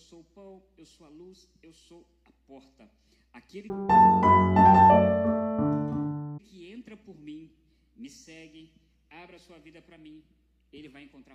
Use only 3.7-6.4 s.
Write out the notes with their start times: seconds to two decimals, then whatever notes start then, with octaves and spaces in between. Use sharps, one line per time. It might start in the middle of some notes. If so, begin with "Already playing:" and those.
Already playing: G3
3.89 F#1 A5
4.23 F#2 B5
4.56 F#2 A5
4.65 G5
4.74 A5
4.90 A3 D5
5.25 A3
5.58 D3
5.92 D3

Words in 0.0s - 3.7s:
sou o pão, eu sou a luz, eu sou a porta. Aquele